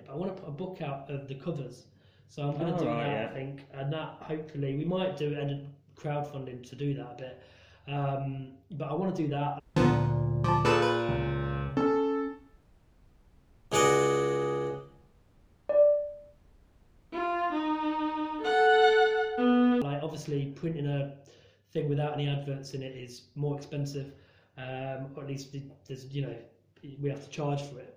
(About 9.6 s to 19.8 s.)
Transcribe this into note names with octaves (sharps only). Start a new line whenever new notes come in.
D2 A#2 D3 F3 B3
F3 A5 D6
A#2 G#4 A4 B4 A5
B4
C#2
C#4 A4 A5
C#2 G#3 F#4 D5 D#5
D5
F4
D#4
A4 F#5
B3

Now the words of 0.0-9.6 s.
But I want to put a book out of the covers. So I'm going to Oh, do right, that, yeah. I think, and that hopefully we might do and crowdfunding to do that a bit. Um, but I want to do that.